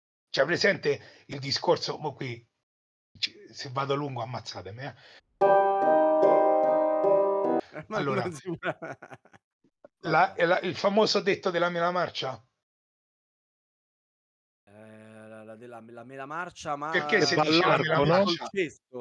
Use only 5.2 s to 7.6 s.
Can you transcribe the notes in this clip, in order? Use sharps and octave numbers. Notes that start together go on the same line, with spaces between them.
G3 G5
D#4 D#5
G3 C5
D#4
G3
B3 E4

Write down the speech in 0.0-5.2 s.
C'è presente il discorso, mo qui se vado lungo ammazzatemi, eh.